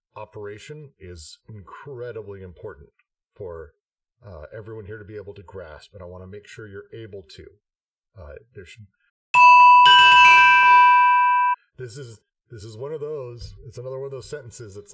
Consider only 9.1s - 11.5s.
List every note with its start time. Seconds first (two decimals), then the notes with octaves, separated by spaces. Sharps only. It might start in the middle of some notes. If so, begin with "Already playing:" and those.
9.34 B5 E7
9.60 B5
9.86 G6 F#7
9.99 E7
10.12 B5 E7
10.25 D7
10.37 G6
10.63 B5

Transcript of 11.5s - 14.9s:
this is this is one of those. It's another one of those sentences. It's